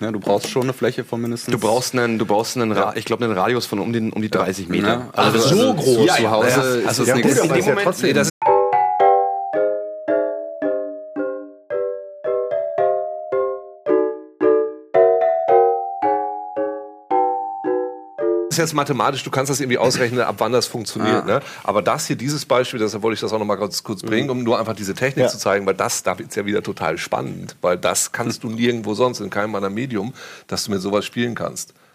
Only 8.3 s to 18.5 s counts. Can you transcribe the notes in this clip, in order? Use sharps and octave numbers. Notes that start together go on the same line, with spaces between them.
A5
G4 B4 D5 G#5 A#5
F#5 G#5
G4 B4 D5 F5 G5
D#4 G#4 C5 D#5
D#4 G#4 C5 D5 E5
D4 G4 C5 D#5
D4 G4 C5
G4 B4 D5
G4 B4 D5 D#5
D5 E5
G4 C5 D#5 F5
G4 C5
D#4 F#4 A4 D5
D#4 F#4 A4 D5
F#4 A#4 C#5 E5 F#5
E5 F#5
F#4 A#4 C#5 F5 G5
D#4 G#4 C#5 F#5 G#5
D#4 G#4 C#5
D#4 F#4 B4 G5 A5
D#4 F#4 B4
F4 A4 D5